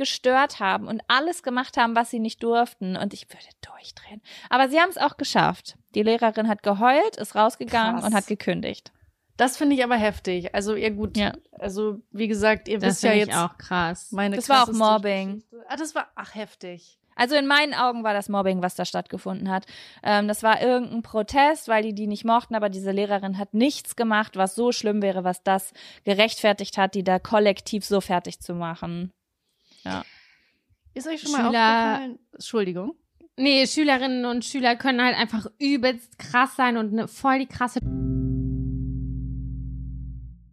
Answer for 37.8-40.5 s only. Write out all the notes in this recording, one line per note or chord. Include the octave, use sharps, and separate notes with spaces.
A#1 C3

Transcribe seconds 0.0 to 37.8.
gestört haben und alles gemacht haben, was sie nicht durften. Und ich würde durchdrehen. Aber sie haben es auch geschafft. Die Lehrerin hat geheult, ist rausgegangen Krass. und hat gekündigt. Das finde ich aber heftig. Also ihr gut, Ja. also wie gesagt, ihr Das wisst ja jetzt auch krass. meine Das war auch Mobbing. Geschichte. Ah, das war ach heftig. Also in meinen Augen war das Mobbing, was da stattgefunden hat. Ähm, das war irgendein Protest, weil die die nicht mochten, aber diese Lehrerin hat nichts gemacht, was so schlimm wäre, was das gerechtfertigt hat, die da kollektiv so fertig zu machen. Ist euch schon mal Schüler- aufgefallen? Entschuldigung. Nee, Schülerinnen und Schüler können halt einfach übelst krass sein und eine voll die krasse